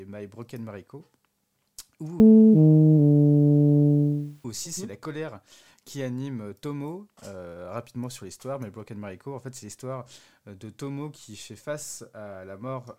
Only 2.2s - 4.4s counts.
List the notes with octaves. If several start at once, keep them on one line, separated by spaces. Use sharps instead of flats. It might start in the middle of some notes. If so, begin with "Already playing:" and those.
Already playing: A3
D#3
D3